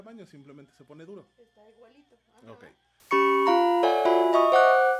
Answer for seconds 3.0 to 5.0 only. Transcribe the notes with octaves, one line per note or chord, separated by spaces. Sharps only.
C#4 G4 B5 C#6 C#7
F4 F5 A#5 B5
A4 C#5 D5 E5 F#5 G#5
F4 F#4 E5 G#5 B5
D#5 E5 C#6 D#6
C5 F#5 D6 F#6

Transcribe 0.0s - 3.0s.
tamaño, simplemente se pone duro. Está igualito. Ajá. Ok.